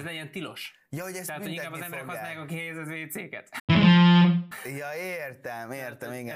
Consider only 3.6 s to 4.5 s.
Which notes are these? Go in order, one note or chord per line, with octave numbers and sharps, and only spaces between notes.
E3
G#3
F3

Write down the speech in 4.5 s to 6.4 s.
Ja, értem, értem, Tehát, igen.